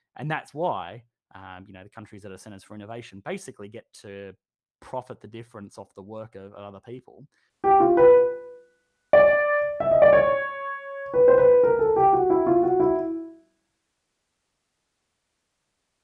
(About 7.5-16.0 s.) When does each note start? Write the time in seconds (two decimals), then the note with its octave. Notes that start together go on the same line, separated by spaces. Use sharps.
7.64 G4
7.80 F4
7.97 B4
9.13 D5
9.80 E5
9.91 D#5
10.02 D5
10.13 C#5
11.14 B4
11.28 C5
11.38 B4
11.63 A#4
11.79 A4
11.96 G4
12.13 F#4
12.30 E4
12.47 F4
12.63 F#4
12.80 E4